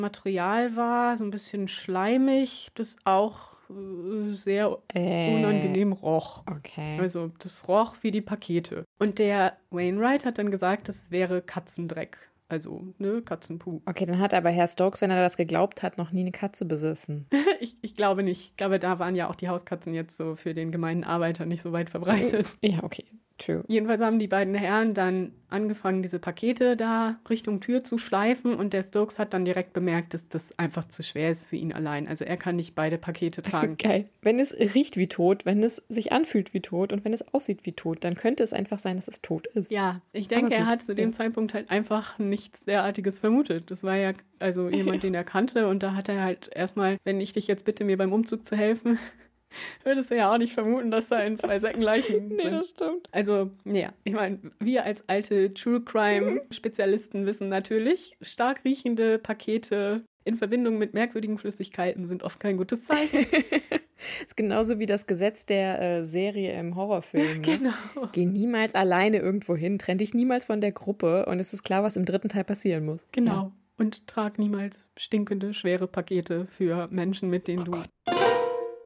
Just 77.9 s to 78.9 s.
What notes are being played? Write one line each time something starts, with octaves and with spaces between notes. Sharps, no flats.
F4 G4 A#4 B4 F5